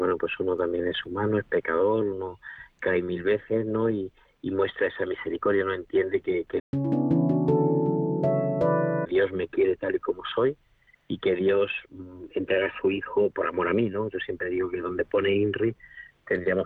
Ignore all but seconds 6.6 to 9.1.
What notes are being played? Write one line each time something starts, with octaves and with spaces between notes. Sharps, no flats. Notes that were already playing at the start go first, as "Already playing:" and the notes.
C#3 C#4
E4
B3 D4
E3 C#4 E4
D4 F#4
D3 F#4 A4
F#3
C#3 C#5 E5
E3 B4 D5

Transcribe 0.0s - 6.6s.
bueno, pues uno también es humano, es pecador, uno cae mil veces, ¿no? Y, muestra esa misericordia, no entiende que,